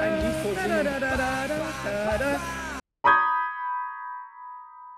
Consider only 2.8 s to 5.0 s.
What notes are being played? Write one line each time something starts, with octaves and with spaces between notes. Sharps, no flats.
A#5 B5 C#6 D#6 G6 G#6